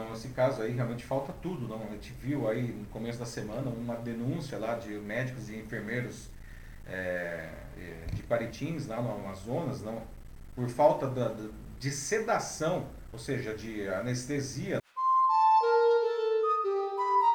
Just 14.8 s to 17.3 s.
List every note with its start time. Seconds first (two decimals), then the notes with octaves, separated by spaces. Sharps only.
14.97 C6
15.28 A5
15.62 A#4
16.02 A4
16.43 D#6
16.64 G4
16.98 B5
17.21 A#5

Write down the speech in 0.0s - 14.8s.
não? Esse caso aí realmente falta tudo, não? A gente viu aí no começo da semana uma denúncia lá de médicos e enfermeiros é, de Paritins, lá no Amazonas, não? por falta da, de sedação, ou seja, de anestesia,